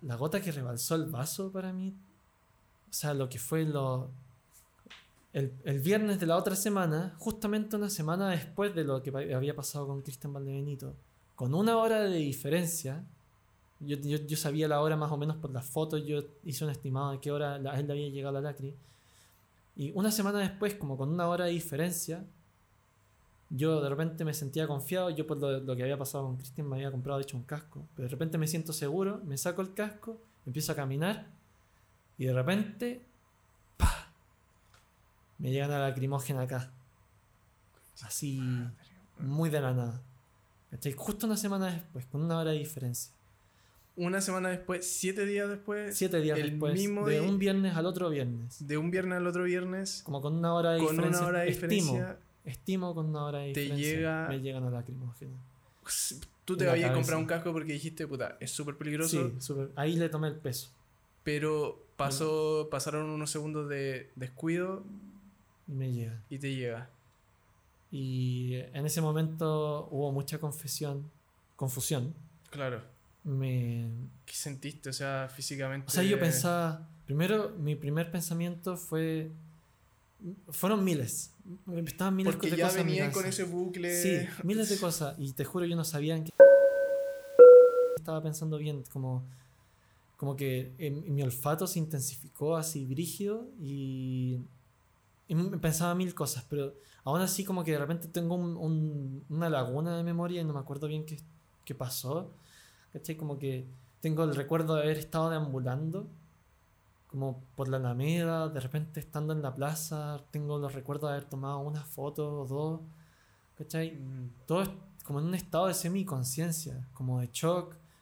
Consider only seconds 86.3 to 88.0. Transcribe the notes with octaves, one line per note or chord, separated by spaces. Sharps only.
C#5
B4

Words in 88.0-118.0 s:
estaba pensando bien. Como, como que en- mi olfato se intensificó así brígido y, y pensaba mil cosas. Pero aún así, como que de repente tengo un- un- una laguna de memoria y no me acuerdo bien qué, qué pasó. ¿Cachai? Como que tengo el recuerdo de haber estado deambulando como por la Alameda, de repente estando en la plaza, tengo los recuerdos de haber tomado una foto o dos, ¿cachai? Mm. Todo es como en un estado de semi-conciencia, como de shock